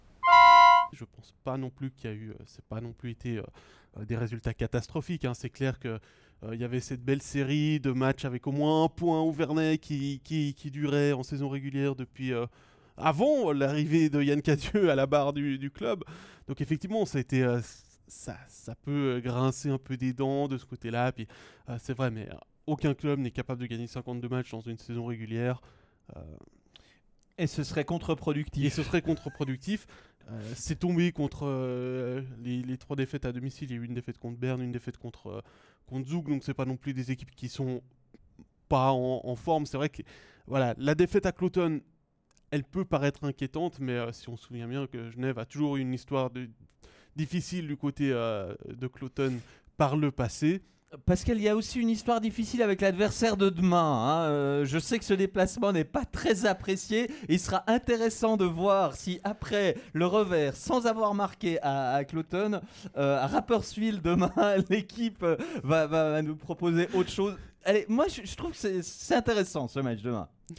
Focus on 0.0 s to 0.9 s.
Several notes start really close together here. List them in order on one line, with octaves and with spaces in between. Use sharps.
C6 F5 B5